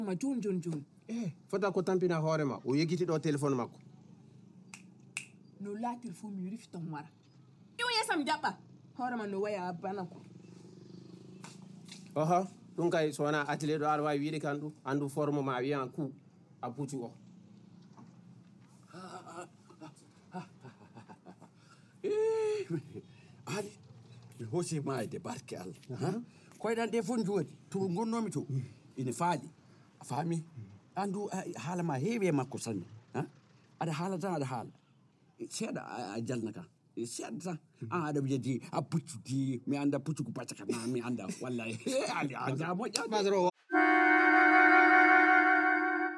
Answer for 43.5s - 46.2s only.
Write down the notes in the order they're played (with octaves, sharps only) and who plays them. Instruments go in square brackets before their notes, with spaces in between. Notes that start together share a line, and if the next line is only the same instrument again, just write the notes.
[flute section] D#4 F4 F#4 G6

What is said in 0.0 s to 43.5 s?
ma joni joni joni. Eh fota ko tampina hore ma. O yegiti ɗo téléphone makko. No latir fo mi rifton wara. Iwo yesam jaɓɓa hoore ma no waya bana ko. Oho ɗum kay so wona atelier ɗo aɗa wawi wiide kan ɗum andu forme ma wiyan ku a puccu o. Ali mi hoosima e de barke allah koyɗan ɗe fof jooɗi to gonnomi to ine faali. A faami andu haala ma heewi e makko sanne aɗa haala tan aɗa haala. Seeɗa a jalna kan siady za ary amiady apotsoky mianda apotsoko patsakana mianda wallahy eh, aliajamoazaro